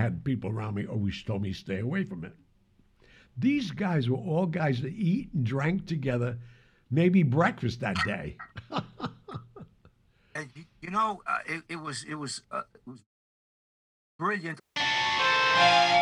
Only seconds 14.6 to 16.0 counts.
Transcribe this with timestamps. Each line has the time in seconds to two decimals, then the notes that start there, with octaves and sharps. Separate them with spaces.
14.77 D4 F#4
15.19 D#3 A3 C5
15.55 F3 D4 F5 G#5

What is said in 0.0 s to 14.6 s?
had people around me always told me stay away from it. These guys were all guys that eat and drank together, maybe breakfast that day. You know, uh, it, it was it was uh, it was brilliant